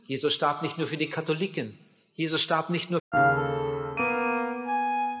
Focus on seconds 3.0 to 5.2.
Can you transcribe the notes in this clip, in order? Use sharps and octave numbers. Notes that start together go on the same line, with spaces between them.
D#2 C#3 F5
A4
A#3 B3 D7 D#7
G#5